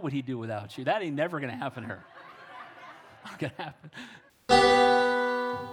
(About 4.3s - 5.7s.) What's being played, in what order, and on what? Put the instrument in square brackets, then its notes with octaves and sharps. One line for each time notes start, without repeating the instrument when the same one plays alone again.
[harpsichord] B3 G4 B4